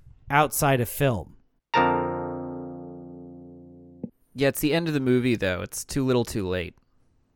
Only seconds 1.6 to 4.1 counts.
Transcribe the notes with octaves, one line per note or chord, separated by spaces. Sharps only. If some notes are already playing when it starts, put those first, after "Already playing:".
F2 D3 F3 A#4 A5 A#5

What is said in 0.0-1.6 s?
outside of film.